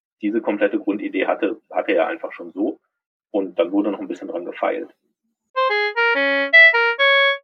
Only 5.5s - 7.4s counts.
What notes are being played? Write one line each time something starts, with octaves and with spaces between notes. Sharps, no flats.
C5
G#4
A#4
C#4
E5
A#4
C#5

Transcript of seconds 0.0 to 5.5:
diese komplette Grundidee hatte, hatte er einfach schon so. Und dann wurde noch ein bisschen dran gefeilt.